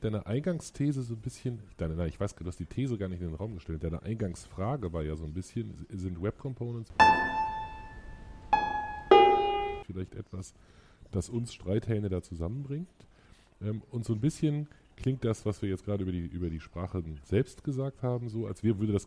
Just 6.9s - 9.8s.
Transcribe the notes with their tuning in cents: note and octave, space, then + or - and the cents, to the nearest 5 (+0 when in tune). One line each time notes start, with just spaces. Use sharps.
A5 -10
G#5 +20
G#4 -40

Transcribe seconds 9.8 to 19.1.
vielleicht etwas, das uns Streithähne da zusammenbringt? Ähm, und so ein bisschen klingt das, was wir jetzt gerade über die, über die Sprache selbst gesagt haben, so, als wäre, würde das